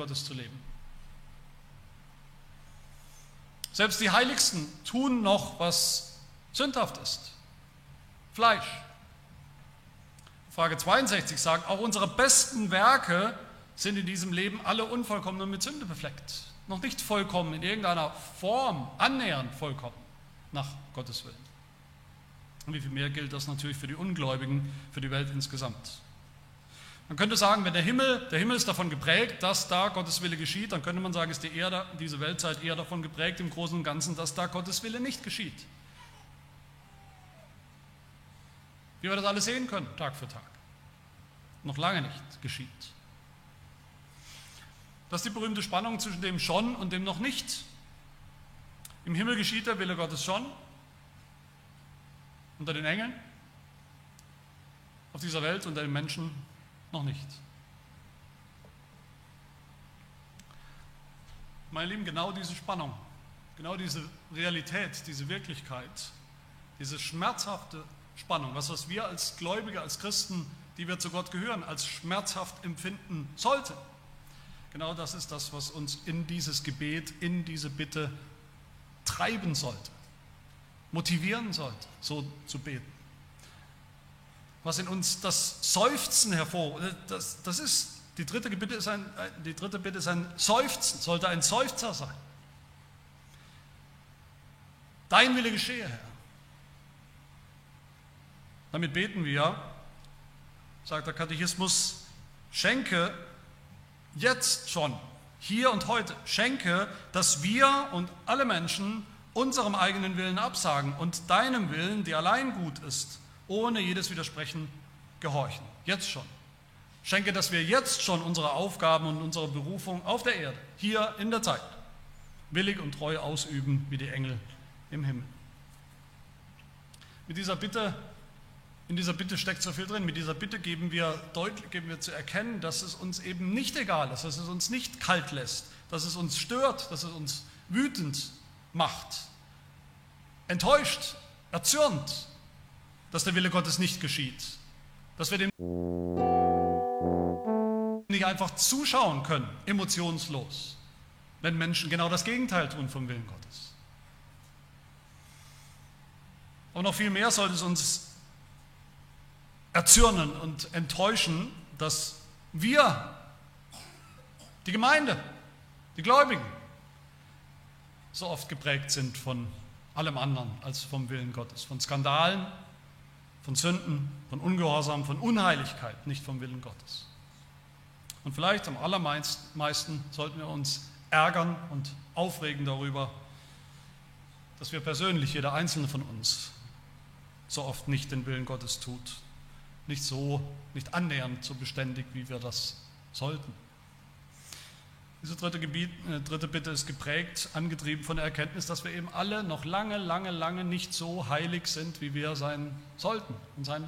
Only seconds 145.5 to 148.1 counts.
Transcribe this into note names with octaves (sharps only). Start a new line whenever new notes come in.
F2
B3 G4
F2
A3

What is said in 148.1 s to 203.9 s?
nicht einfach zuschauen können, emotionslos, wenn Menschen genau das Gegenteil tun vom Willen Gottes. Und noch viel mehr sollte es uns erzürnen und enttäuschen, dass wir, die Gemeinde, die Gläubigen, so oft geprägt sind von allem anderen als vom Willen Gottes, von Skandalen, von Sünden, von Ungehorsam, von Unheiligkeit, nicht vom Willen Gottes. Und vielleicht am allermeisten sollten wir uns ärgern und aufregen darüber, dass wir persönlich, jeder einzelne von uns, so oft nicht den Willen Gottes tut, nicht so, nicht annähernd so beständig, wie wir das sollten. Diese dritte, Gebiet, äh, dritte Bitte ist geprägt, angetrieben von der Erkenntnis, dass wir eben alle noch lange, lange, lange nicht so heilig sind, wie wir sein sollten und sein